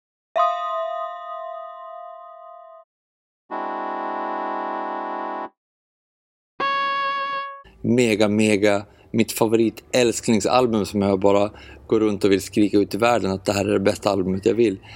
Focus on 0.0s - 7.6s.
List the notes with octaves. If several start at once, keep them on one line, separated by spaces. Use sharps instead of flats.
E5 F5 C6 D#6
G#3 C4 D4 E4 F#4
C#5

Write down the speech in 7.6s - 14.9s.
mega, mega mitt favorit älsklingsalbum som jag bara går runt och vill skrika ut i världen att det här är det bästa albumet jag vill.